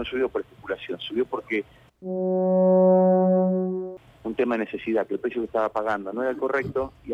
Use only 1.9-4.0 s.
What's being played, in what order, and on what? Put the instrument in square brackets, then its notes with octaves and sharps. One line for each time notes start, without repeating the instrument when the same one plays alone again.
[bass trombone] F#3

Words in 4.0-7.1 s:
un tema de necesidad, que el precio que estaba pagando no era el correcto y